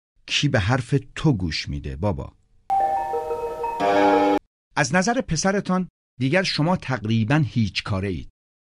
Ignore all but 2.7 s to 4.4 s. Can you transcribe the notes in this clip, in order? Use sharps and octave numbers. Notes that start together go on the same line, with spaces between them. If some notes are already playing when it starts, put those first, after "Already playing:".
Already playing: G5
D#5
A#5
A#4
A#4
D#5
A#5
G2 F5
G#5
A#4